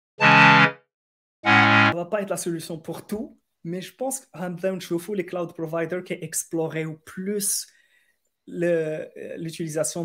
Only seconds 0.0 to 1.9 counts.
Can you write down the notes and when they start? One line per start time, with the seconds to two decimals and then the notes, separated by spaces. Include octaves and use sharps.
0.20 C#3 E3 G#3 C#4 A5
1.45 A2 G#3 C#4 F#5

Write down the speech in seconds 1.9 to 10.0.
va pas être la solution pour tout mais je pense que les cloud providers qui explorent plus l'utilisation